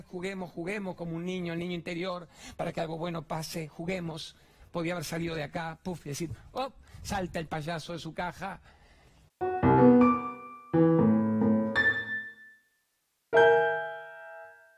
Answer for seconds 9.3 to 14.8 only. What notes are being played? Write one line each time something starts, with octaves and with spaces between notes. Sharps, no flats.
F#4
C2
B3
D6
E3
A2
A2
A6
A#4 E5 G#5 G6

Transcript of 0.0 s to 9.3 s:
juguemos, juguemos como un niño, el niño interior, para que algo bueno pase, juguemos. Podía haber salido de acá, puff, y decir, oh, salta el payaso de su caja,